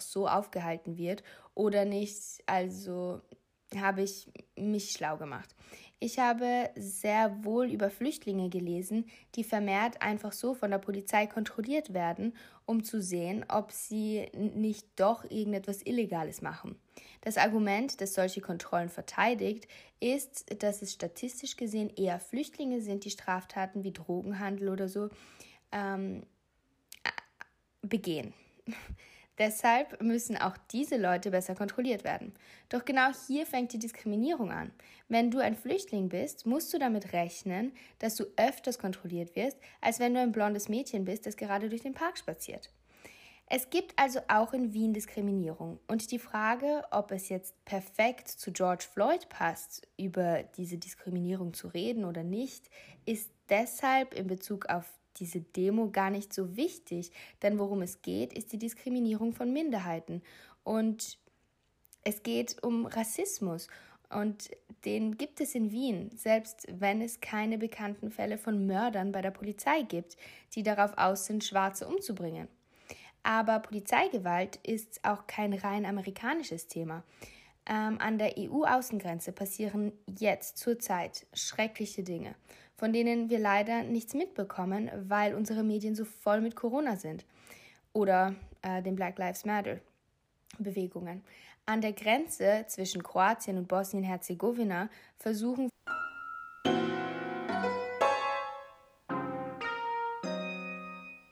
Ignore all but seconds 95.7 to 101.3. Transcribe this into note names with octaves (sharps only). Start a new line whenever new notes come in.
E6 F6
A#2 E3 C4 F#4 G7
G2 F#5
B4
C5 C#5 E5 G#5 A5 C6
G2 C#3 F3 C4
A#4 D#6 F6
F#3 C4 D#5 D#6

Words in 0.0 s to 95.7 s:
so aufgehalten wird oder nicht. Also habe ich mich schlau gemacht. Ich habe sehr wohl über Flüchtlinge gelesen, die vermehrt einfach so von der Polizei kontrolliert werden, um zu sehen, ob sie nicht doch irgendetwas Illegales machen. Das Argument, das solche Kontrollen verteidigt, ist, dass es statistisch gesehen eher Flüchtlinge sind, die Straftaten wie Drogenhandel oder so ähm, begehen. Deshalb müssen auch diese Leute besser kontrolliert werden. Doch genau hier fängt die Diskriminierung an. Wenn du ein Flüchtling bist, musst du damit rechnen, dass du öfters kontrolliert wirst, als wenn du ein blondes Mädchen bist, das gerade durch den Park spaziert. Es gibt also auch in Wien Diskriminierung. Und die Frage, ob es jetzt perfekt zu George Floyd passt, über diese Diskriminierung zu reden oder nicht, ist deshalb in Bezug auf diese Demo gar nicht so wichtig, denn worum es geht, ist die Diskriminierung von Minderheiten und es geht um Rassismus und den gibt es in Wien, selbst wenn es keine bekannten Fälle von Mördern bei der Polizei gibt, die darauf aus sind, Schwarze umzubringen. Aber Polizeigewalt ist auch kein rein amerikanisches Thema. Ähm, an der EU-Außengrenze passieren jetzt zurzeit schreckliche Dinge, von denen wir leider nichts mitbekommen, weil unsere Medien so voll mit Corona sind. Oder äh, den Black Lives Matter. Bewegungen. An der Grenze zwischen Kroatien und Bosnien-Herzegowina versuchen